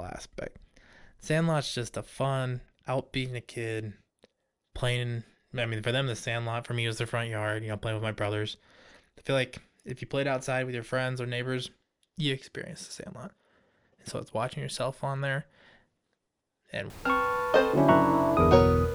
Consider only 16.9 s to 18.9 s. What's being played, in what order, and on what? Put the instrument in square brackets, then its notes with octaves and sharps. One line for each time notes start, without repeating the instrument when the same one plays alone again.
[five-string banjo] C4 [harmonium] B4 A5 [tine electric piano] C#6 F6
[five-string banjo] C4 C5 D#5 [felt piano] A4
[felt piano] D3 F#3 C#4 [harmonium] D4 E4
[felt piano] F#1 F#2 F#6 [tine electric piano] E5 A#5 C#6
[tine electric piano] G1 E2 D#6 [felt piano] G#4 A#4
[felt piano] B2 [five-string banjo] B3 A#4 C#5